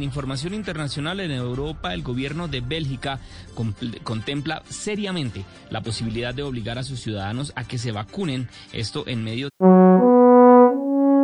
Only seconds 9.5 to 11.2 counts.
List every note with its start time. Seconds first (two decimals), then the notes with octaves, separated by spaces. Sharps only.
9.62 F#3
9.98 B3
10.71 C#4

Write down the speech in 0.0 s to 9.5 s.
información internacional, en Europa, el gobierno de Bélgica contempla seriamente la posibilidad de obligar a sus ciudadanos a que se vacunen. Esto en medio